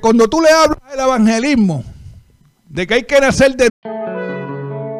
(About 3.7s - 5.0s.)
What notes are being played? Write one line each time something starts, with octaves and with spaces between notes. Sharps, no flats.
A3 G#4
G#4
F#3
B4
C#3
C#3
A3